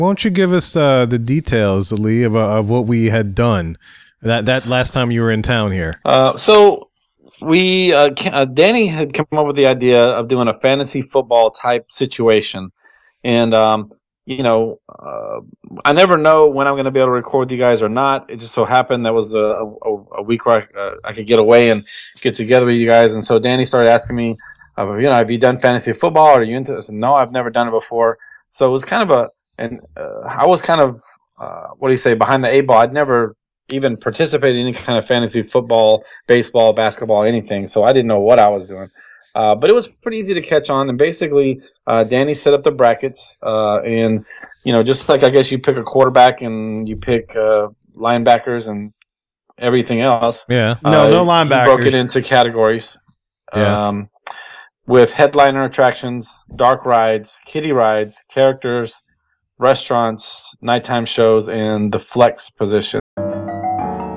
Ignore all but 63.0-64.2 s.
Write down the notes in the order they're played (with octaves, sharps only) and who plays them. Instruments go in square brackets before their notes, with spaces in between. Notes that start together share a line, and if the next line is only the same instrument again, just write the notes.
[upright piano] G#1 G2 E3 [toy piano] D5
[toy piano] D#5
F5
F#5
[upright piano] D#2 D#3 F#3 A3 [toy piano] G#5
[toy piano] A#5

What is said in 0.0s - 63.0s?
Won't you give us uh, the details, Lee, of, uh, of what we had done that that last time you were in town here? Uh, so we uh, uh, Danny had come up with the idea of doing a fantasy football type situation, and um, you know, uh, I never know when I'm going to be able to record you guys or not. It just so happened that was a, a, a week where I, uh, I could get away and get together with you guys, and so Danny started asking me, uh, you know, have you done fantasy football? Are you into? I said, no, I've never done it before. So it was kind of a, and uh, I was kind of, uh, what do you say, behind the eight ball. I'd never even participated in any kind of fantasy football, baseball, basketball, anything. So I didn't know what I was doing. Uh, but it was pretty easy to catch on. And basically, uh, Danny set up the brackets. Uh, and, you know, just like I guess you pick a quarterback and you pick uh, linebackers and everything else. Yeah. No, no he broke it into categories. Yeah. Um, with headliner attractions, dark rides, kiddie rides, characters, restaurants, nighttime shows, and the flex position.